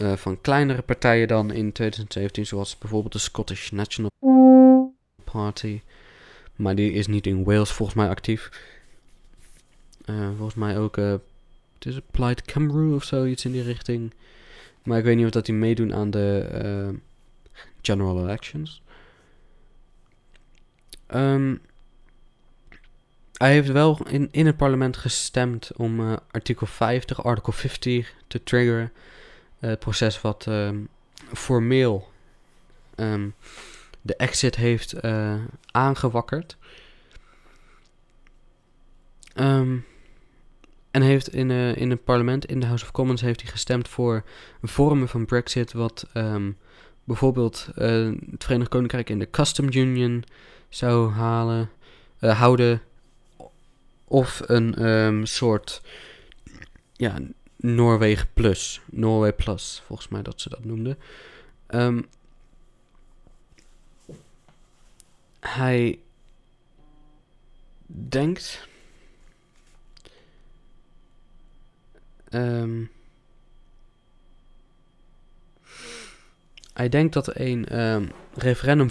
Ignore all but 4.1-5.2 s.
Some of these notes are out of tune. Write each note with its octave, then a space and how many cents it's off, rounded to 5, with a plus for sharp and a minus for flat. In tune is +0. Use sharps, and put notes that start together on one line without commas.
C4 -10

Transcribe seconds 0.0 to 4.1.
uh, van kleinere partijen dan in 2017, zoals bijvoorbeeld de Scottish National